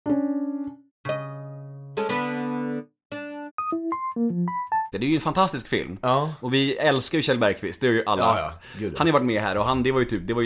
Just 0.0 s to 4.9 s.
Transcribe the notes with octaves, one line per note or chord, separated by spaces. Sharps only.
C#4 D4
C#3 D#5
G#3 C#4 A4
D3 B3 B4
D4
D#6
E4
C6
A#3
F3
B5
A5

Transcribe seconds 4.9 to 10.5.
Det är ju en fantastisk film. Ja. Och vi älskar ju Kjell Bergqvist, det gör ju alla. Ja, ja. Gud, ja. Han har ju varit med här och han, det var ju typ, det var ju